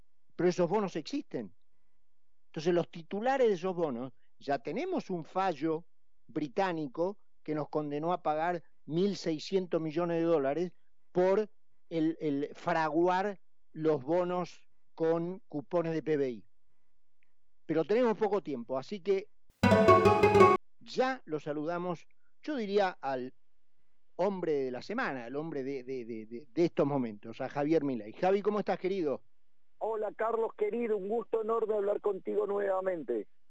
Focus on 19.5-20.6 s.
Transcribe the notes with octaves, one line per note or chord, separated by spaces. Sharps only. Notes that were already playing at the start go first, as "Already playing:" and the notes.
B3
A3
F#4
G#4
G#4
G#4
F#4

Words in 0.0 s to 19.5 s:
Pero esos bonos existen. Entonces los titulares de esos bonos, ya tenemos un fallo británico que nos condenó a pagar 1.600 millones de dólares por el fraguar los bonos con cupones de PBI. Pero tenemos poco tiempo, así que